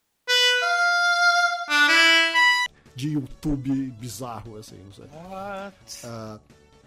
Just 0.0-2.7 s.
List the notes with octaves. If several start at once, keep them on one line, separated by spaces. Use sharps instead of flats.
B4
F5
D4
E4
B5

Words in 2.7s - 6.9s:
de YouTube bizarro, assim, não sei. What? Uh,